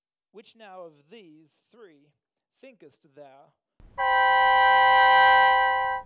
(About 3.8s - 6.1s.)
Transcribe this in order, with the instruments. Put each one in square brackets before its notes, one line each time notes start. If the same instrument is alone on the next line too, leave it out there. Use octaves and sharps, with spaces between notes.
[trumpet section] C5 G5 B5